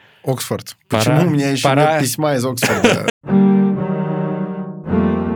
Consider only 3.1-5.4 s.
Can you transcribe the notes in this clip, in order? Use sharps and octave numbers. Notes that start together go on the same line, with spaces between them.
D3 G3 A#3
D#3 F#3 G3
F2 G3 A3 A#3